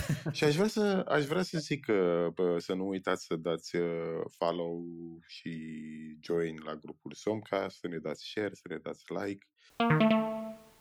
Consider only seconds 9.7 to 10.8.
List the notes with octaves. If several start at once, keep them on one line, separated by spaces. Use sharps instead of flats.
A#3
D#3
A3
A3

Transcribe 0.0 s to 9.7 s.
și aș vrea să, aș vrea să zic că bă, să nu uitați să dați uh, follow și join la grupul Somcast, să ne dați share, să ne dați like